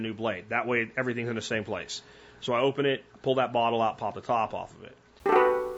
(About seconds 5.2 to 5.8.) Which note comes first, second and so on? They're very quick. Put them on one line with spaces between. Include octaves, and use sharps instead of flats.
G4 A4 F#4 B4